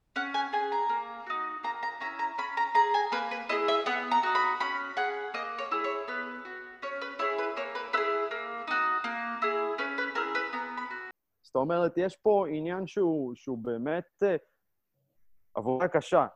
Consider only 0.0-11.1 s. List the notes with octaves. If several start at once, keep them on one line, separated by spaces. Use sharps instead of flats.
C#4 F#5
G#5
G#4 G#5
A#5
A#3
D#4 F#4
A#3 A#5
A#5
C#4 E4 A#5
A#5
C#4 B5
A#5
G#4 A#5
G#5
A#3 B4
B4
E4 G#4 D#5
E5
B3 F#5
A#5
D#4 F#4
B5
C#4 B5
G#4 F#5
A#3 D#5
C#5
E4 G#4
C#5
B3 B4
F#4
C#4 C#5
B4
E4 G#4 C#5
B4
A#3 C#5
B4
E4 G#4 B4
A#3
D#4 F#4
A#3
E4 G#4
C#4 B4
B4
E4 G#4 A#4
B4
B3 A#5
B5
F#4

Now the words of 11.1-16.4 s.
זאת אומרת, יש פה עניין שהוא, שהוא באמת אה, עבודה קשה.